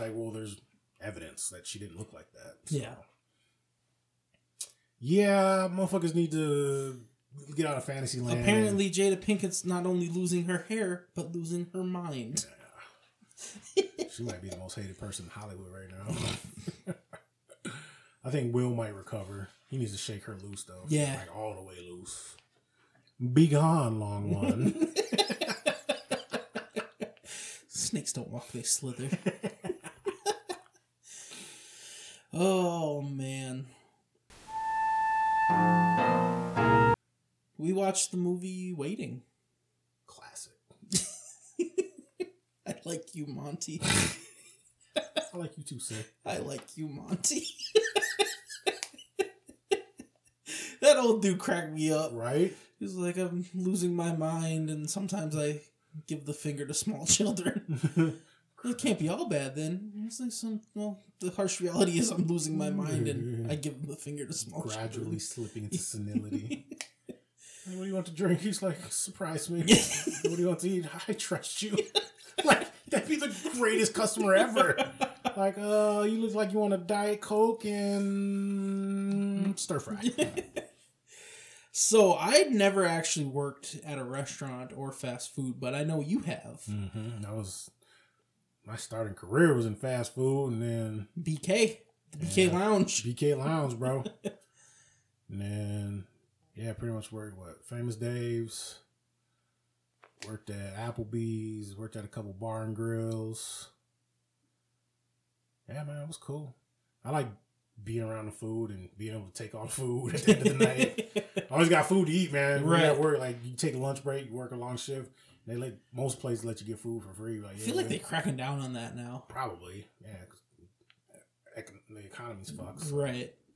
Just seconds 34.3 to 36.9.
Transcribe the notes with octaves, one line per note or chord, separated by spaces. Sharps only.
A5
G#2 F3
A#2 F3 B3 C5 D#5
C2 A#2 E4 G#4 A#4 F5 G#5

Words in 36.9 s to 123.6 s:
We watched the movie Waiting. Classic. I like you, Monty. I like you too, sir. I like you, Monty. that old dude cracked me up. Right? He's like, I'm losing my mind, and sometimes I give the finger to small children. it can't be all bad then. It's like some, well, the harsh reality is I'm losing my mind, and I give the finger to small Gradually children. slipping into senility. What do you want to drink? He's like, surprise me. what do you want to eat? I trust you. like, that'd be the greatest customer ever. Like, uh, you look like you want a Diet Coke and stir fry. So I'd never actually worked at a restaurant or fast food, but I know you have. And that was my starting career was in fast food and then BK, the BK Lounge. BK Lounge, bro. and then yeah, pretty much worked what Famous Dave's, worked at Applebee's, worked at a couple bar and grills. Yeah, man, it was cool. I like being around the food and being able to take all the food at the end of the night. I always got food to eat, man. Right. at work, like you take a lunch break, you work a long shift. They let most places let you get food for free. Like, I feel like they're cracking down on that now. Probably, yeah. the economy's fucked. Right.